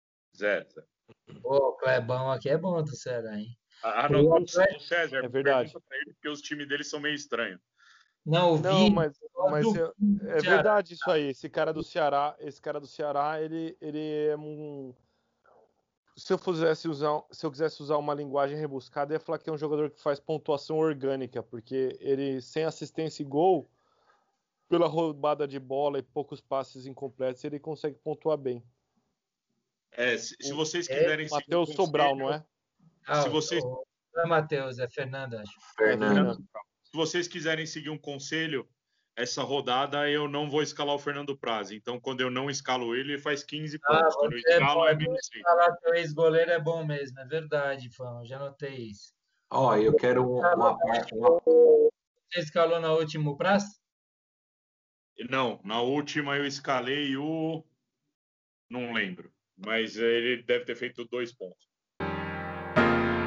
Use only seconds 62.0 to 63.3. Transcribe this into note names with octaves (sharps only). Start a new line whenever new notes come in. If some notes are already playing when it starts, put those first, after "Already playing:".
Already playing: F2 D#3 G3 C#4
F1 F2 C#3 F3 A#3 D#5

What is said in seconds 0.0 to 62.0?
Zero. Pô, o Clebão aqui é bom do Ceará, hein? Ah, não, o César, é verdade. Ele, porque os times dele são meio estranhos. Não, não mas, mas do, é, verdade isso aí. Esse cara do Ceará, esse cara do Ceará, ele, ele é um. Se eu, fizesse usar, se eu quisesse usar uma linguagem rebuscada, eu ia falar que é um jogador que faz pontuação orgânica, porque ele, sem assistência e gol, pela roubada de bola e poucos passes incompletos, ele consegue pontuar bem. É, se, se vocês quiserem. É, Matheus Sobral, não é? Ah, se vocês... Não é Matheus, é Fernando, acho. Fernando. É, se vocês quiserem seguir um conselho, essa rodada eu não vou escalar o Fernando Praz. Então, quando eu não escalo ele, ele faz 15 ah, pontos. Quando eu escalo, é menos escalar teu ex-goleiro é bom mesmo, é verdade, Fão. Já notei isso. Ó, oh, eu quero uma parte. Você escalou na última Praz? Não, na última eu escalei o. Não lembro. Mas ele deve ter feito dois pontos.